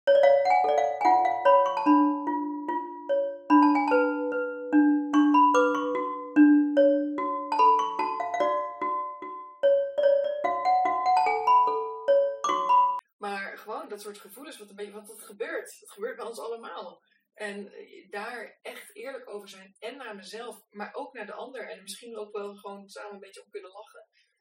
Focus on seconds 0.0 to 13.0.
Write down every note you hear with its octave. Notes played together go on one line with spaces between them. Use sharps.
C#5
D5
C#5 F5
F#5
G#5
A4 D5
F5
G#5
F4 F#5
F5
C#5 B5
C#6
A5
D4 B5
F4
F4
C#5
D4 B5
A5
G#5
B4 A5
B4
D4
D4 C#6
B5
B4 D6
C#6
F#4
D4
C#5
F#4
A5
A4 B5
C#6
F#4 A5
F5
F5
F#4 D5
F#4
F#4
C#5
D5
C#5
D5
F#4 F5
F#5
F#4 F5
F#5
A5
A4 G#5
B5
A4
C#5
D6
F#4 C#6
B5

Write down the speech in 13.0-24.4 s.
Maar gewoon dat soort gevoelens, wat een beetje, want dat gebeurt. Dat gebeurt bij ons allemaal. En eh, daar echt eerlijk over zijn. En naar mezelf, maar ook naar de ander. En misschien ook wel gewoon samen een beetje om kunnen lachen.